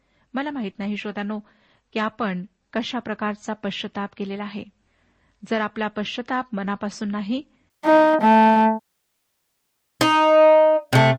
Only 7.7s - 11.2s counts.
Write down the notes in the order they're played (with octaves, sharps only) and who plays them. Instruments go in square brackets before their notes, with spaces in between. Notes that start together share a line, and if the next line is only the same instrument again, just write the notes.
[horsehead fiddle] D#4
A3
[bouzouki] D#4
C3 A3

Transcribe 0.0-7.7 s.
मला माहीत नाही श्रोत्यानो की आपण कशा प्रकारचा पश्चाताप केलेला आहे. जर आपला पश्चाताप मनापासून नाही